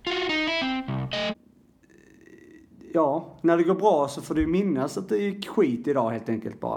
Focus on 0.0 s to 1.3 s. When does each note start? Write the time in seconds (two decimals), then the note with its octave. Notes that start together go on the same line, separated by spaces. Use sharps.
0.07 F4 F#4
0.29 D#4
0.47 E4
0.61 C4
0.88 C2
1.13 A3 D#5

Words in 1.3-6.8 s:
ja, när det går bra så får du minnas att det gick skit idag helt enkelt bara.